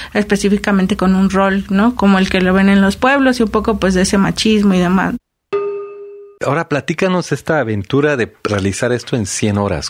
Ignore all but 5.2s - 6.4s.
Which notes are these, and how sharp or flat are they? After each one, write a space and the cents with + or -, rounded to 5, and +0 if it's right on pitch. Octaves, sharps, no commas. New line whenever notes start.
G#4 -45